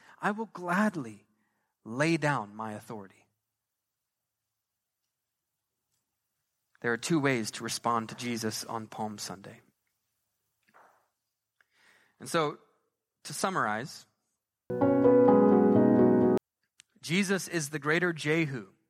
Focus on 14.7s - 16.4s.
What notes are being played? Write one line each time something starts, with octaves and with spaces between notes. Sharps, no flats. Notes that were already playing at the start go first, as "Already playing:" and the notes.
Already playing: B2 F#3 B3
B2 C#4 C#5
B3 B4
F#3 G#3 G#4
F#3 F#4
B2 D#4
F#3 F#4
F#3 F#4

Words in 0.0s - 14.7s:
I will gladly lay down my authority. There are two ways to respond to Jesus on Palm Sunday. And so, to summarize,